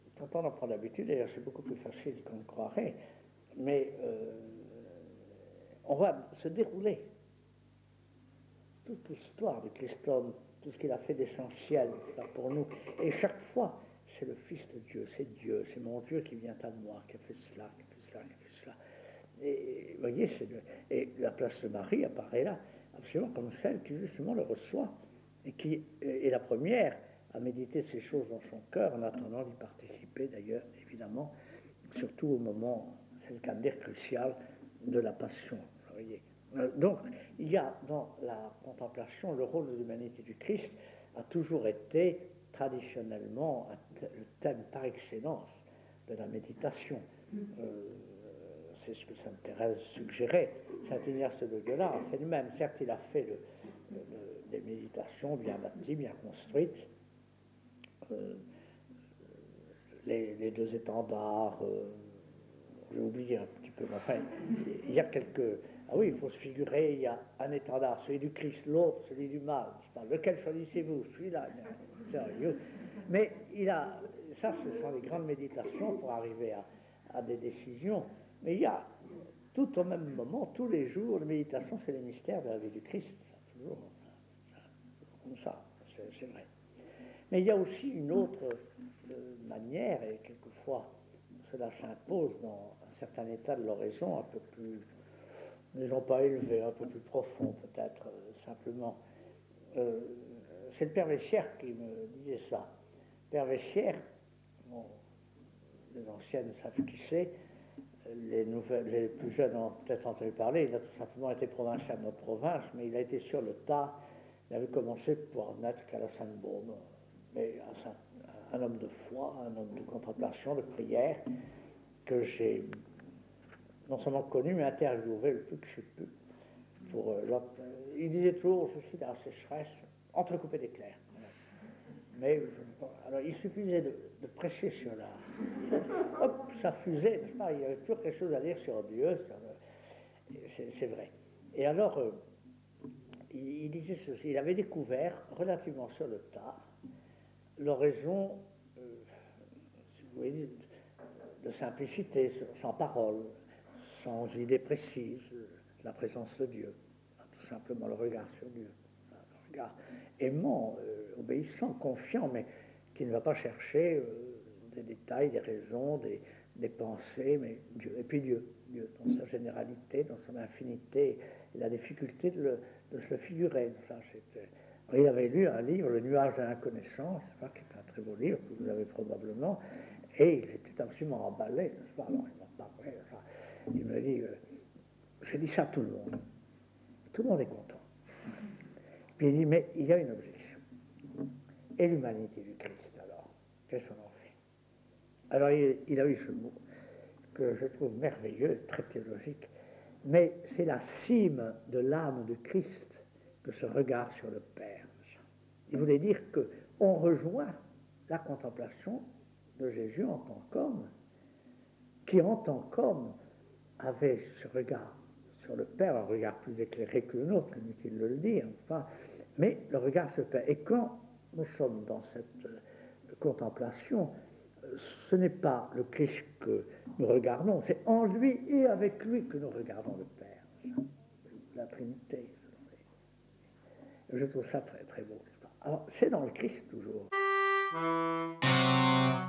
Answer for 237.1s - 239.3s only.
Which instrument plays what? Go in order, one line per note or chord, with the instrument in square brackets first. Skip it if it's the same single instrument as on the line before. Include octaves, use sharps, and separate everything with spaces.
[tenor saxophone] G4
E3
[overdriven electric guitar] C3 [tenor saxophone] F#3